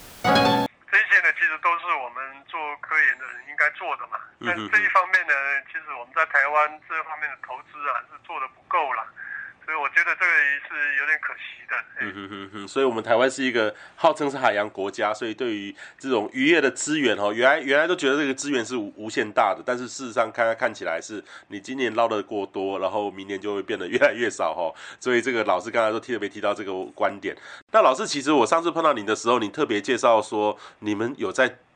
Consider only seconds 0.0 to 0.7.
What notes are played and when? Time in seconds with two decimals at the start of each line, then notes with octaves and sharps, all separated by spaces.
0.24 B2 G#3 C#4 F#5
0.35 G#5
0.45 A5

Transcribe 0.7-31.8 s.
这些呢，其实都是我们做科研的人应该做的嘛。但这一方面呢，其实我们在台湾这方面的投资啊，是做的不够了。所以我觉得这个是有点可惜的。嗯哼哼哼，所以我们台湾是一个号称是海洋国家，所以对于这种渔业的资源哦，原来原来都觉得这个资源是无无限大的，但是事实上看看起来是你今年捞的过多，然后明年就会变得越来越少哈。所以这个老师刚才都特别提到这个观点。那老师其实我上次碰到你的时候，你特别介绍说你们有在。